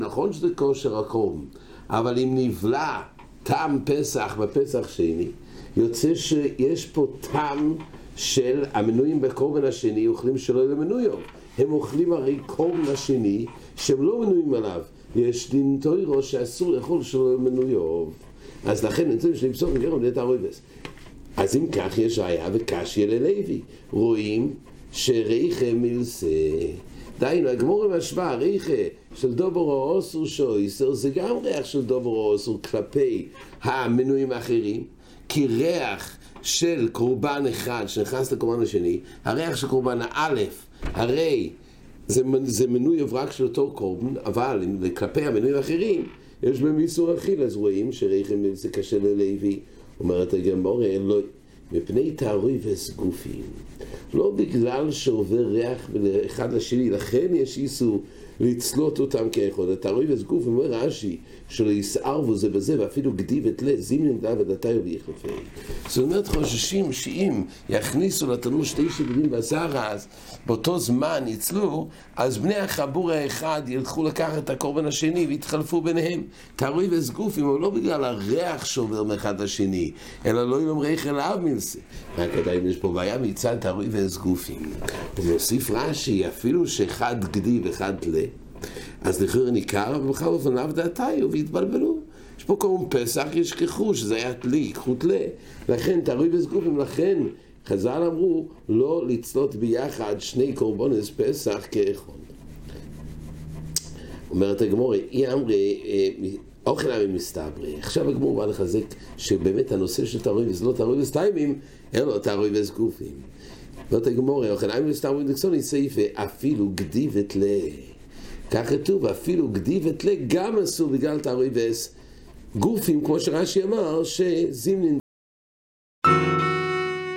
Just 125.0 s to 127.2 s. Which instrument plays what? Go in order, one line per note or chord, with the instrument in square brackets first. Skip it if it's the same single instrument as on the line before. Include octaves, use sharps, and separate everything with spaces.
[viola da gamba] F2 D#3 F#4 [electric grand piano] E6
[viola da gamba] F#4